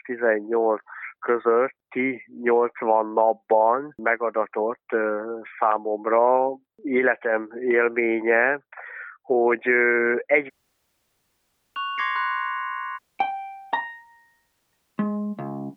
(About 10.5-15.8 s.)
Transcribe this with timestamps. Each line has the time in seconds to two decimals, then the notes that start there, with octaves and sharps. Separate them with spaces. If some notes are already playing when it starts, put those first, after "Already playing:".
11.76 C#6 F#6 F7
11.98 C6 D6 G#6 A#6 C7 C#7
12.15 B5 C6 F#6
13.20 G5
13.73 A#5
14.99 G#3
15.39 C#2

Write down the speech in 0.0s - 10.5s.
18 közötti 80 napban megadatott számomra életem élménye, hogy egy